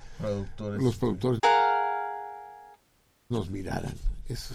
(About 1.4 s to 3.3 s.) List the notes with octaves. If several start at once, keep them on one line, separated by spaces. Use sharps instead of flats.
G#4 A#4 F5 F#5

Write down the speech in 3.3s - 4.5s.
nos miraran. Eso